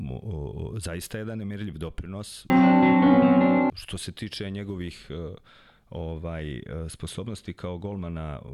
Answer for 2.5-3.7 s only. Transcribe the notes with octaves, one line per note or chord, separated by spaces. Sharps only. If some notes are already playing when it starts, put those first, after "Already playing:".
Already playing: F#3 C4
D4
F#3
B3 C#4
F#3
D4